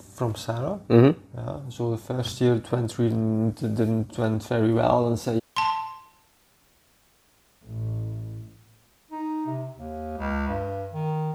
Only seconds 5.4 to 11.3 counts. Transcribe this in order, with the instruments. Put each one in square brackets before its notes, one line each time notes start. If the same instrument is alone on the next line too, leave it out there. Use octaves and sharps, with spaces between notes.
[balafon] A5 C6
[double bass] A1
[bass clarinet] D#4
C3
D#2
C#2
G2
D#3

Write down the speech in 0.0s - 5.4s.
from Sarah. hmm Yeah, so the first year it went really didn't went very well and said